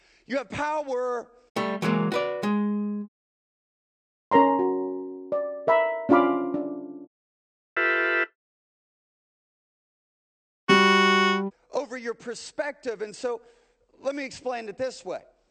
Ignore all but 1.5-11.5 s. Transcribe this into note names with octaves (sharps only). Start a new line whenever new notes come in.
G3 A3
E3 F#3 G#3 A#3
F#4 B4 D5
G#3
C#4 A#4 C#5 A#5 C6
F#4
D5
A#4 E5 A#5 B5
C#4 D4 F4 F5 B5 D6
D4
F4 G4 A4 B4 E5
G3 F#4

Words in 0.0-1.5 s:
You have power